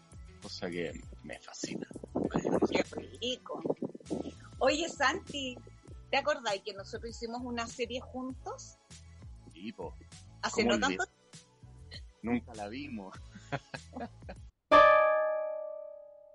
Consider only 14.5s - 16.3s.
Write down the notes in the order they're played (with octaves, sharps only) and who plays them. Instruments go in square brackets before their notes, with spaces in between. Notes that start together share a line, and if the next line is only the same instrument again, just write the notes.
[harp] D5 D#5 G#5 A5 D6 A6